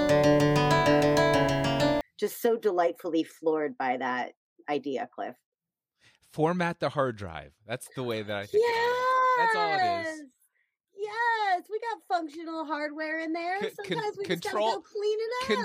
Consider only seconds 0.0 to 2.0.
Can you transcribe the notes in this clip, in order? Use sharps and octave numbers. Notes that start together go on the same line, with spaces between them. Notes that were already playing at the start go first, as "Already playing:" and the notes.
Already playing: F#3 B3 D4
D3
D3
D3
B3
E4
D3
D3
E4
C#3
C#3
A#3
D4